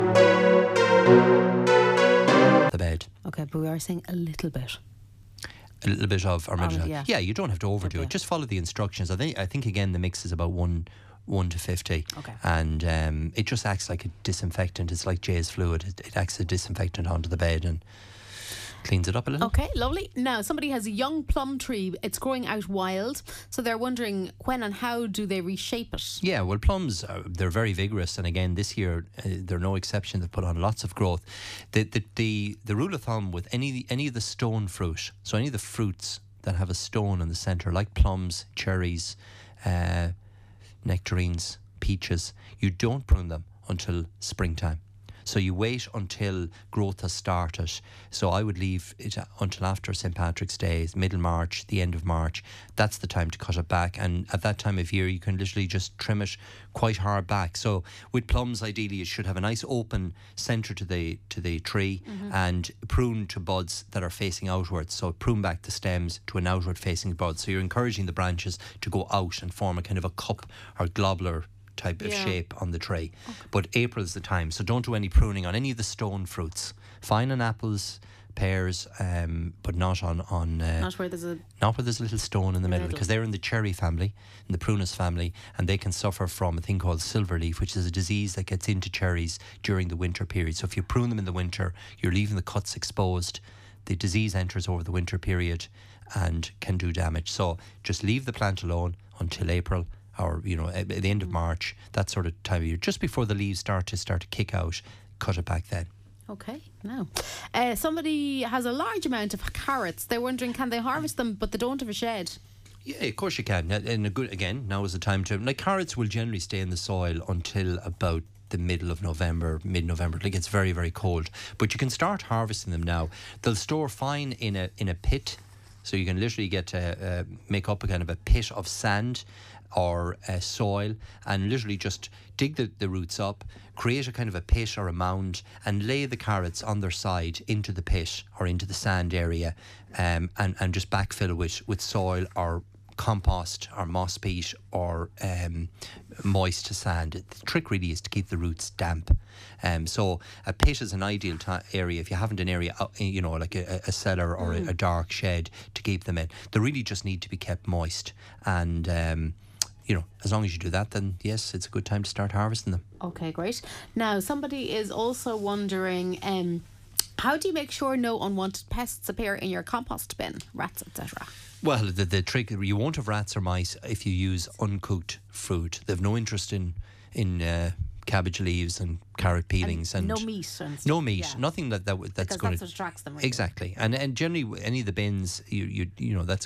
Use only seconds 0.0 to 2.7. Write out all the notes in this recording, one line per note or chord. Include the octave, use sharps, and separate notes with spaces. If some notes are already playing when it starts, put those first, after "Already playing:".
Already playing: A2 F#3
B4 C#5
A#4 C5
B2 F#3
A4 B4
B4 C#5
C3 D#3 G3 C5 D5